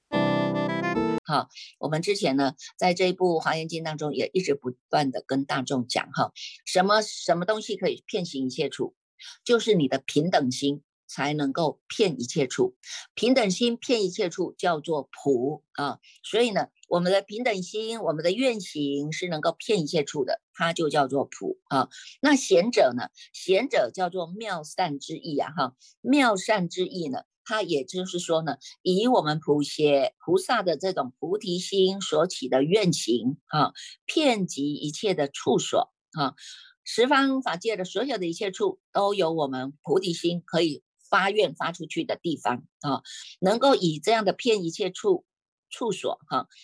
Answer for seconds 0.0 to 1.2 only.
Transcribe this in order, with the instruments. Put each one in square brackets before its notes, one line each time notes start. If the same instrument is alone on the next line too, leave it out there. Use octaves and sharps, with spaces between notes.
[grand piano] C3 E3 G3 [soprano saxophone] D4
[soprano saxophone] D4
E4
F4
[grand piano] E3 A#3 E4 [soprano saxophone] A4